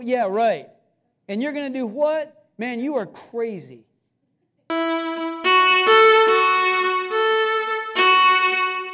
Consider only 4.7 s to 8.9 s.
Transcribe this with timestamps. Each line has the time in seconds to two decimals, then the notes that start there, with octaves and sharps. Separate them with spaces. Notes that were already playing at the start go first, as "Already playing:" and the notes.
Already playing: E4
5.45 F#4
5.86 A4
6.28 F#4
7.12 A4
7.96 F#4